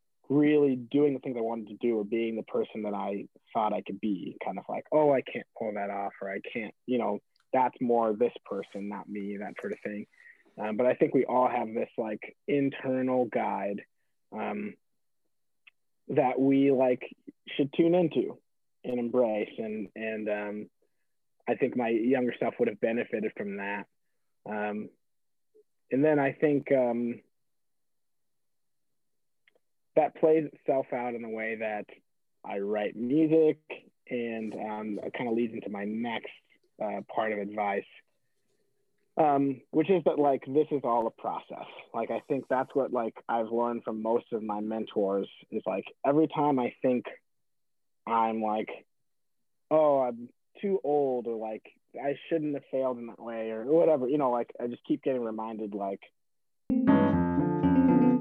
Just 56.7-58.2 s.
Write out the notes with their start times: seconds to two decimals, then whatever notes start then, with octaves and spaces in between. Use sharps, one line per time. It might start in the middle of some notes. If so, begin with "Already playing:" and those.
Already playing: A3 A#3 C4
56.87 G2 E3 G#3 C#4
57.13 F2
57.37 D3 F3
57.63 F2 C#4
57.75 C4
57.88 D3 F3 B3
58.02 B3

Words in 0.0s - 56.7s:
really doing the things I wanted to do or being the person that I thought I could be. Kind of like, oh, I can't pull that off, or I can't, you know, that's more this person, not me, that sort of thing. Um, but I think we all have this like internal guide um, that we like should tune into and embrace and and um, I think my younger self would have benefited from that. Um, and then I think um, that plays itself out in the way that I write music, and um, it kind of leads into my next uh, part of advice, um, which is that like this is all a process. Like I think that's what like I've learned from most of my mentors is like every time I think I'm like, oh, I'm too old or like I shouldn't have failed in that way or whatever. You know, like I just keep getting reminded like